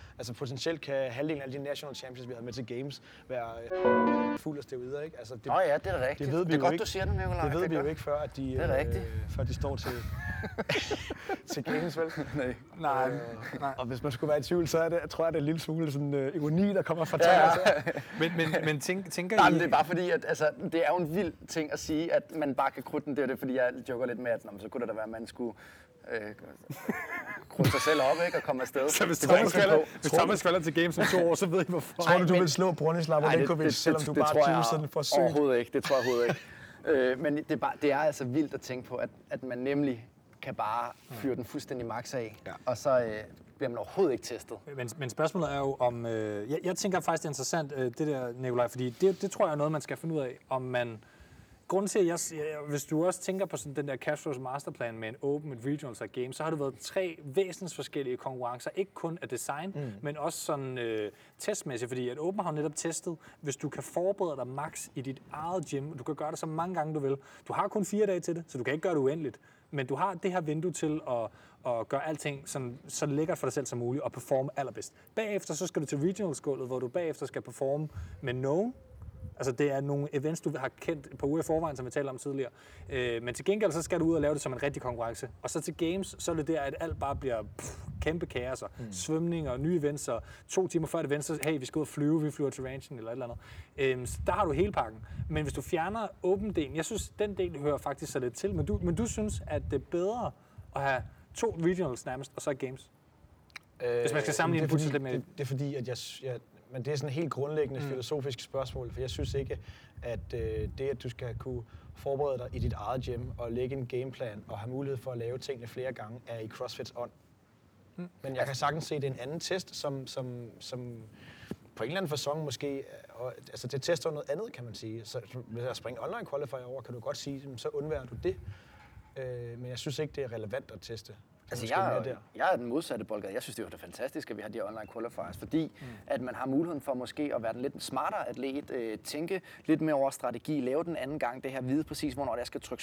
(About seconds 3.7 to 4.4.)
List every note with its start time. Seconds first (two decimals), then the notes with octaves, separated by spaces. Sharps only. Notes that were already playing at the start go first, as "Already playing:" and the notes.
Already playing: F#4 C#5
3.84 A#3 B4
4.07 D4